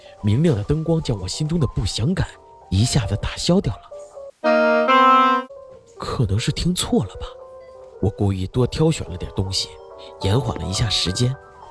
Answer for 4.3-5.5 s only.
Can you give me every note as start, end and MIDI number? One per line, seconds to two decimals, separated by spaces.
4.44 4.82 58
4.44 4.82 63
4.88 5.36 59
4.88 5.36 60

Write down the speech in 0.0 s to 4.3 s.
明亮的灯光将我心中的不祥感一下子打消掉了。